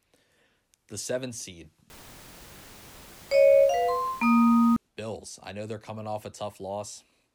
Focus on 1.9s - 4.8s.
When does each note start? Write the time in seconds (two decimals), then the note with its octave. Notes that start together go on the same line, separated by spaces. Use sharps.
3.31 C#5 D#5
3.69 B4 F5
3.88 C6
4.21 A#3 D#6